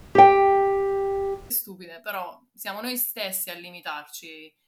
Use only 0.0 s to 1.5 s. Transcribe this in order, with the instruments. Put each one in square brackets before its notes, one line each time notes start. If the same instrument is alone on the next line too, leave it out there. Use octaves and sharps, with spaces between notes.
[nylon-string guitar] G4 G5